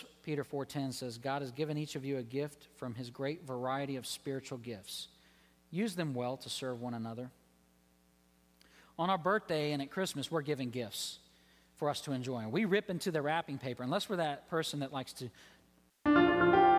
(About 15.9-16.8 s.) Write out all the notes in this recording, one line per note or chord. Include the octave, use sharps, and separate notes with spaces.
D4
F3 F4
F4
F3 F4
G4